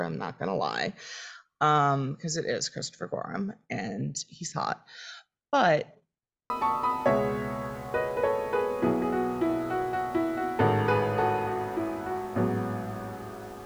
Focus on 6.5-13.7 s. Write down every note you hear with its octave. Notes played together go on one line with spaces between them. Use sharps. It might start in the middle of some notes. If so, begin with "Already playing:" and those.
Already playing: B5 D#6 E6
A5 C#6
B5 D#6
C#2 B2 G#3 B3 C#5 E5
B4 D#5
B4
A4 C#5
G#4 B4
B1 B2 F#3 B3 E4 G#4
G#4
F#4
E4
F#4
F#4
E4
F#4
A1 G#2 D#3 F#4 A4
G#4 B4
F#4 A4
F#4
E4
F#4
A1 G#2 F#3 B3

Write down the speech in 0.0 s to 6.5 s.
I'm not gonna lie, um, because it is Christopher Gorham, and he's hot. But